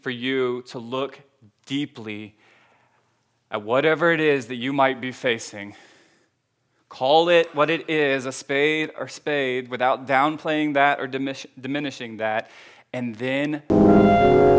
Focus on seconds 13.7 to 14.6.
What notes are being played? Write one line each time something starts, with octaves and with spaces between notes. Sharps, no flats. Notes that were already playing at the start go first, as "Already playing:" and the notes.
Already playing: G#2 E3 G3 C4 D#4
F5
F#2 C#3 F#3 B3